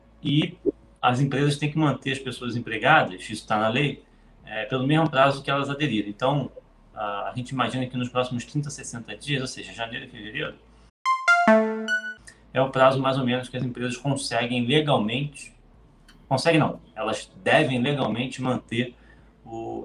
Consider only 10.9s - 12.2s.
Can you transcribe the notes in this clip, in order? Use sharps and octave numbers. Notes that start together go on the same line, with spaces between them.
C6
F5
A3
F#6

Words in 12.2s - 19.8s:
é o prazo mais ou menos que as empresas conseguem legalmente, conseguem não, elas devem legalmente manter o,